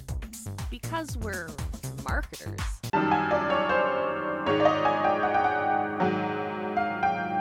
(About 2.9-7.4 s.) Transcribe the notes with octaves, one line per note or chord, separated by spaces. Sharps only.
F#2 D#3 G3 A5
G#5
D5
C#5
C5
G#2 D#3 G#3 C#5
D5
D#5
G#5
G5
F#5
G5
F#5
G#2 D#3 F#3
F5
G5